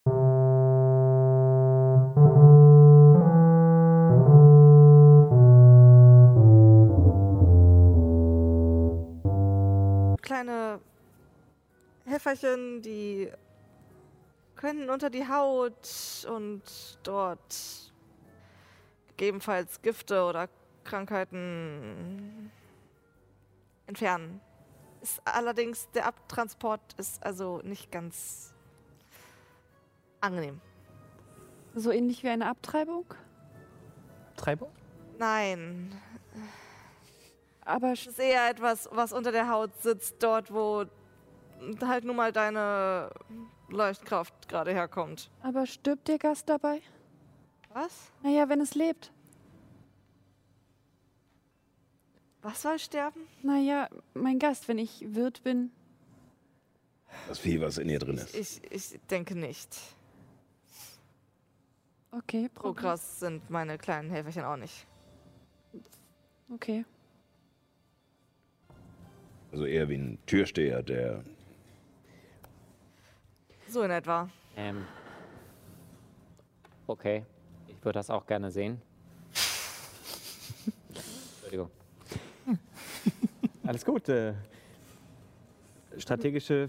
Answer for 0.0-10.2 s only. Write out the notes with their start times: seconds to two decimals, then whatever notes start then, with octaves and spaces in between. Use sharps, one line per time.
0.06 C3
2.16 D3
2.25 C3
2.35 D3
3.14 F3
3.21 E3
4.10 B2
4.17 C3
4.25 D3
5.31 B2
6.36 A2
6.89 G2
6.97 F2
7.05 G2
7.35 G2
7.41 F2
7.94 E2
9.25 G2